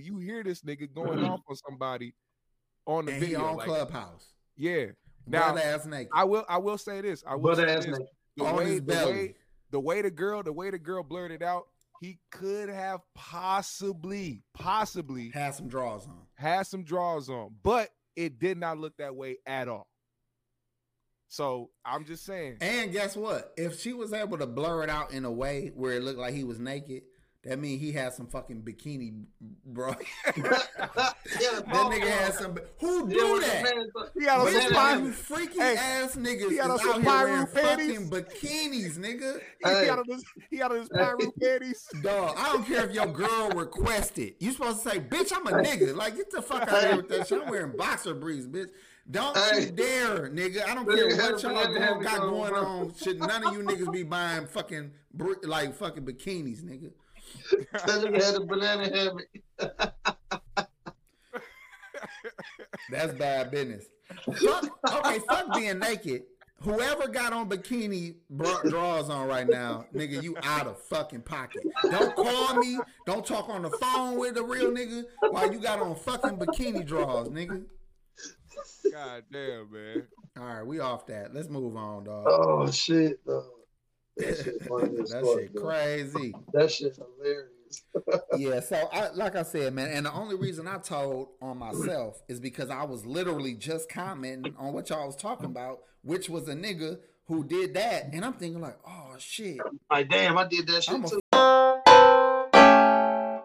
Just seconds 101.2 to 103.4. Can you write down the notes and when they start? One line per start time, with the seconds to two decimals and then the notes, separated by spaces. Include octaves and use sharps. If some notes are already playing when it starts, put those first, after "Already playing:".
101.33 C4
101.86 C4 B4 C5 A5
102.53 A3 C#4 G4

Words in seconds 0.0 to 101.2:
You hear this nigga going mm-hmm. off on somebody on the and video on like, Clubhouse. Yeah. Now, ass naked. I will. I will say this. I will say this. The way, the way, the way the girl, the way the girl blurted out, he could have possibly, possibly had some draws on, had some draws on, but it did not look that way at all. So I'm just saying. And guess what? If she was able to blur it out in a way where it looked like he was naked, that means he had some fucking bikini, bro. yeah, that nigga had some. Who do yeah, that? He had on some pirate, freaky hey, ass niggas. He had on some pirate panties, bikinis, nigga. Hey. He, had on his, he had on his pirate panties. Dog, I don't care if your girl requested. You supposed to say, "Bitch, I'm a nigga." Like, get the fuck out of here with that shit. I'm wearing boxer briefs, bitch. Don't hey. you dare, nigga. I don't care what y'all got going on. Should none of you niggas be buying fucking like fucking bikinis, nigga. That nigga had a banana hammock. That's bad business. Fuck, okay, fuck being naked. Whoever got on bikini draws on right now, nigga, you out of fucking pocket. Don't call me. Don't talk on the phone with the real nigga while you got on fucking bikini draws, nigga. God damn, man. All right, we off that. Let's move on, dog. Oh shit, dog. That shit, that shit crazy. That shit hilarious. yeah, so I, like I said, man, and the only reason I told on myself is because I was literally just commenting on what y'all was talking about, which was a nigga who did that, and I'm thinking like, oh shit, like damn, I did that shit I'm too.